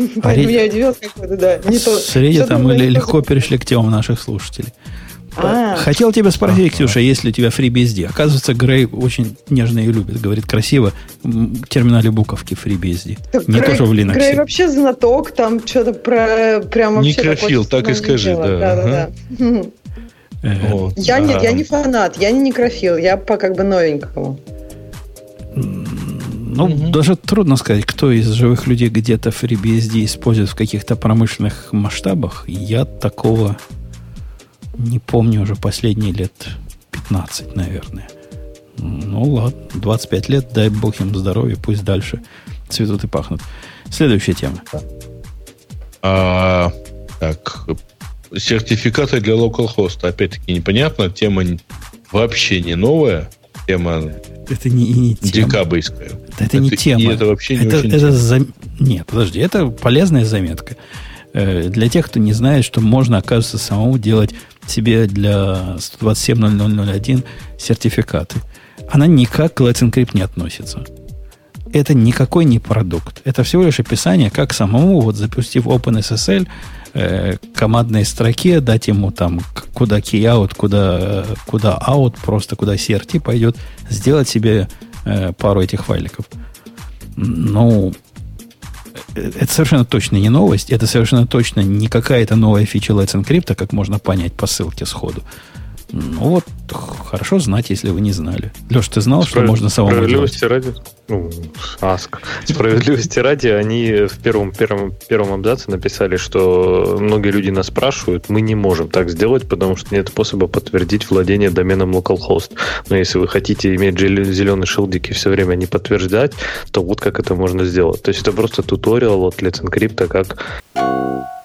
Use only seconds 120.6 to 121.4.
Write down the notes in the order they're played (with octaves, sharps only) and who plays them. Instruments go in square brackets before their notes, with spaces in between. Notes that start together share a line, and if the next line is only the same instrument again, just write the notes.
[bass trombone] C2 [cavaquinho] F5 F#5 C#6